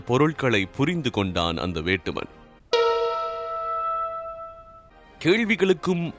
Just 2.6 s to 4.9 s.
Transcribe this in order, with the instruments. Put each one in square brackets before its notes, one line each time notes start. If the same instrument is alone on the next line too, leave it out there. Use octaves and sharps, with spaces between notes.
[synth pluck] A#4 [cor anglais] E5